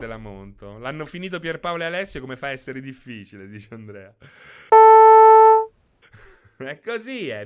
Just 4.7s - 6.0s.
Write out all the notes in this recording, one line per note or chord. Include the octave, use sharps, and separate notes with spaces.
A4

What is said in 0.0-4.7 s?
te la monto. L'hanno finito Pierpaolo e Alessio, come fa a essere difficile, dice Andrea.